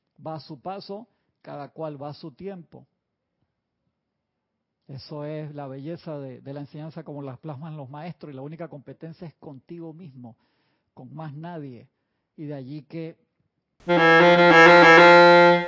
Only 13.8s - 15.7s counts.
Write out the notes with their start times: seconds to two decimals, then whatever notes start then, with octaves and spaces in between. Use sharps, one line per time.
13.89 F3
13.97 E3
14.21 F3
14.36 F3
14.51 E3
14.67 F3
14.83 E3
14.98 F3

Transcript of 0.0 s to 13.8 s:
va a su paso, cada cual va a su tiempo. Eso es la belleza de, la enseñanza como las plasman los maestros y la única competencia es contigo mismo, con más nadie. Y de allí que